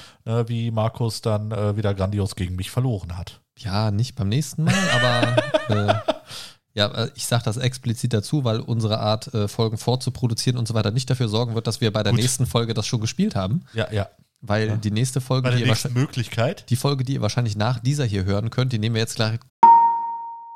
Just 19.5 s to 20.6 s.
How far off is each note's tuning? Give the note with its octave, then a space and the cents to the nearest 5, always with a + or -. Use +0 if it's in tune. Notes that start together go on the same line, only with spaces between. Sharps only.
A#5 -10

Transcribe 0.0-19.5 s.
äh, wie Markus dann äh, wieder grandios gegen mich verloren hat. Ja, nicht beim nächsten Mal, aber äh, ja, äh, ich sage das explizit dazu, weil unsere Art, äh, Folgen vorzuproduzieren und so weiter nicht dafür sorgen wird, dass wir bei der Gut. nächsten Folge das schon gespielt haben. Ja, ja. Weil ja. die nächste Folge, die ihr Möglichkeit. die Folge, die ihr wahrscheinlich nach dieser hier hören könnt, die nehmen wir jetzt gleich